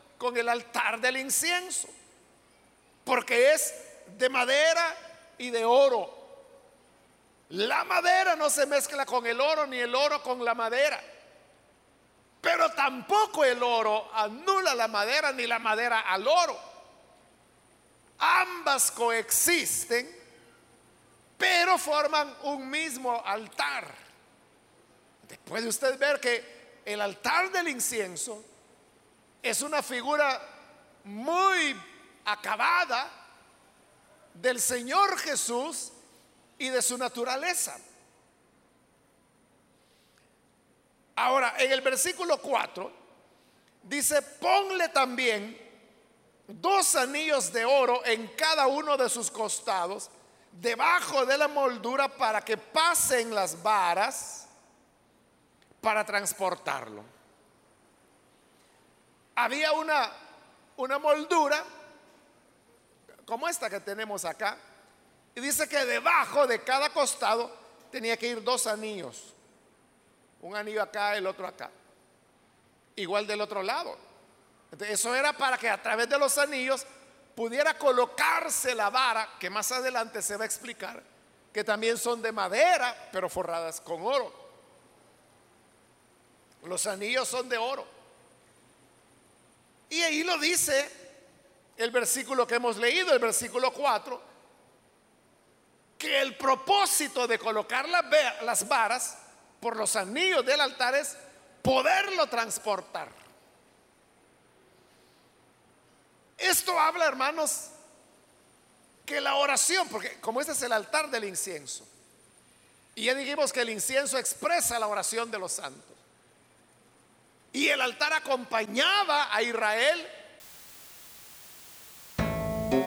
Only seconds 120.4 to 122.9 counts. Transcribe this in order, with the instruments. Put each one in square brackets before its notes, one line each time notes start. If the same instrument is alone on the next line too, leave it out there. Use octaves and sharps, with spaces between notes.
[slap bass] A1 D#2 G#2 [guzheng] A3
[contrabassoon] C3 [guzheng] F#3